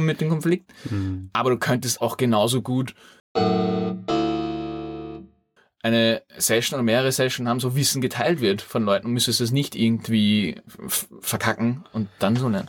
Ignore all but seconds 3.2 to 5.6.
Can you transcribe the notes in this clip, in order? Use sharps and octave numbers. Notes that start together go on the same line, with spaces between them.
F#2 A2 F#5
D2 E4 F4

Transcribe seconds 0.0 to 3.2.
mit dem Konflikt. Hm. Aber du könntest auch genauso gut